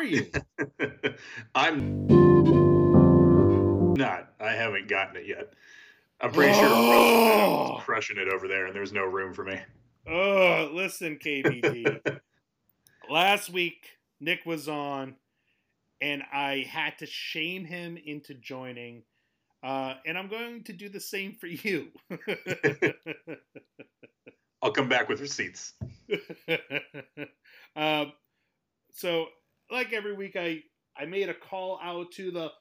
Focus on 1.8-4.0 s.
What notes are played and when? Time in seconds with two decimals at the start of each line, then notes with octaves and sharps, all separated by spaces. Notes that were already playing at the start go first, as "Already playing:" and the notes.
Already playing: G1
2.09 F2 D3 G3 F4
2.44 E4
2.51 G1 F4
2.94 F2 D3 G3
3.36 G2
3.80 F3